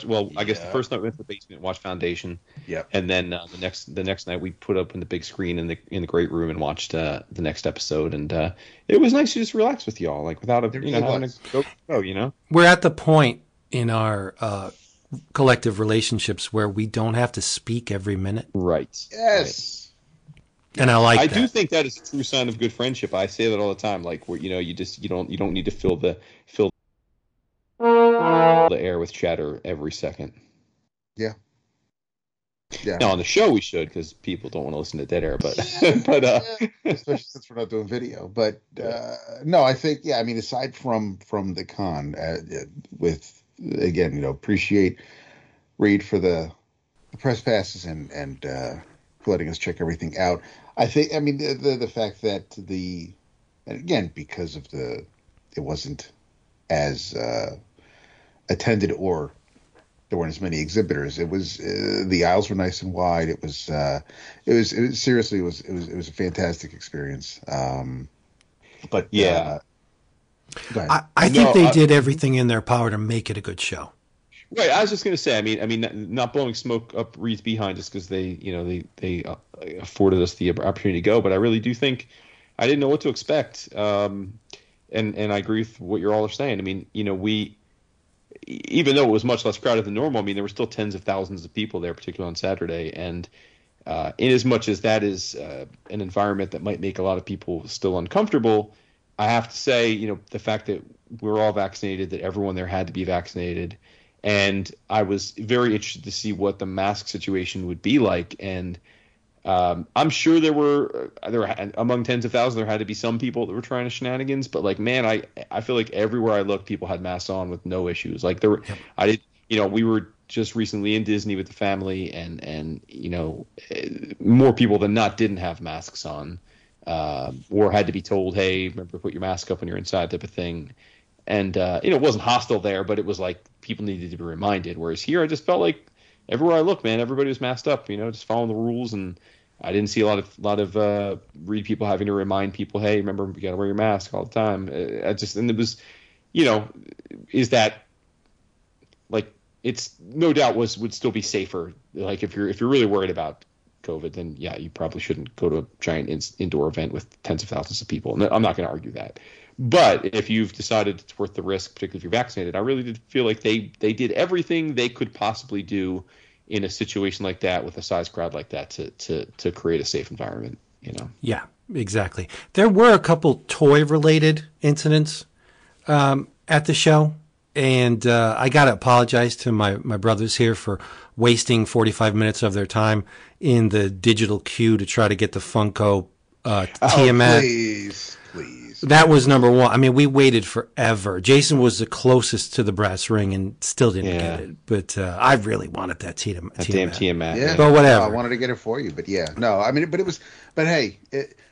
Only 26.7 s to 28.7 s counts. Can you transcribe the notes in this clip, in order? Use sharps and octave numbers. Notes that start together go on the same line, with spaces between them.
A#3
E3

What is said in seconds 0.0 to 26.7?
Well, I guess the first night we went to the basement, and watched Foundation, yeah. and then uh, the next the next night we put up in the big screen in the in the great room and watched uh, the next episode. And uh, it was nice to just relax with y'all, like without a It you know really having to go, go. You know. We're at the point in our uh, collective relationships where we don't have to speak every minute, Right. Yes. And I like I that. do think that is a true sign of good friendship. I say that all the time. Like where you know you just you don't you don't need to fill the fill